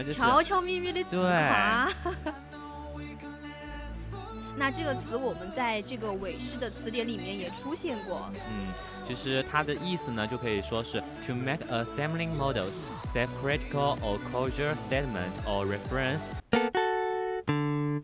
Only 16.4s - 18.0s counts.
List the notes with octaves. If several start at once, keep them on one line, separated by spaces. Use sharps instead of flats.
A#3 B3 A4
F#4 A4
D3